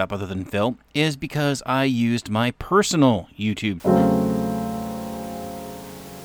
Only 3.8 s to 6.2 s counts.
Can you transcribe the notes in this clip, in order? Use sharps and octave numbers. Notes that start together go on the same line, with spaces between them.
E2 C#3 F#3 A3 C4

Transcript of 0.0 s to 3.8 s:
up other than Phil, is because I used my personal YouTube